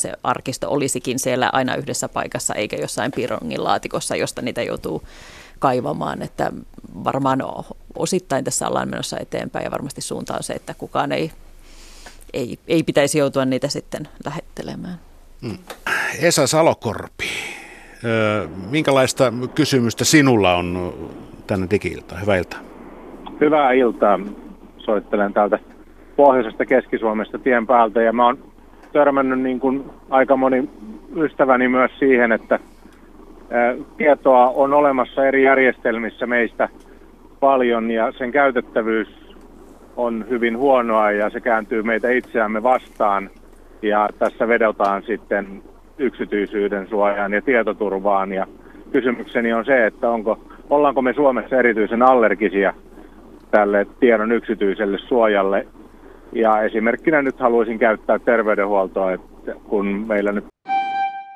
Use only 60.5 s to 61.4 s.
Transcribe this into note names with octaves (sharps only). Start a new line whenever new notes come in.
G5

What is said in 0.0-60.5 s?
se arkisto olisikin siellä aina yhdessä paikassa eikä jossain piirongin laatikossa, josta niitä joutuu kaivamaan, että varmaan osittain tässä ollaan menossa eteenpäin ja varmasti suunta on se, että kukaan ei ei, ei pitäisi joutua niitä sitten lähettelemään. Mm. Esa Salokorpi, minkälaista kysymystä sinulla on tänne digi-iltaan? Hyvää iltaa. Hyvää iltaa. Soittelen täältä pohjoisesta Keski-Suomesta tien päältä ja mä oon törmännyt niin kuin aika moni ystäväni myös siihen, että tietoa on olemassa eri järjestelmissä meistä paljon ja sen käytettävyys on hyvin huonoa ja se kääntyy meitä itseämme vastaan. Ja tässä vedotaan sitten yksityisyyden suojaan ja tietoturvaan. Ja kysymykseni on se, että onko, ollaanko me Suomessa erityisen allergisia tälle tiedon yksityiselle suojalle. Ja esimerkkinä nyt haluaisin käyttää terveydenhuoltoa, että kun meillä nyt